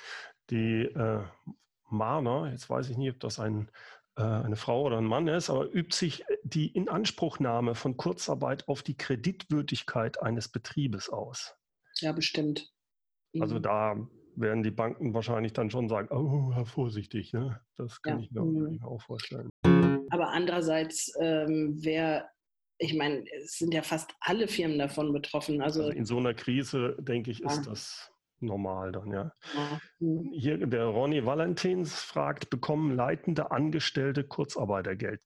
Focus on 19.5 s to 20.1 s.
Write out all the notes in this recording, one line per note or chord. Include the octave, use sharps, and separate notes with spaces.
C#3 F3
C#3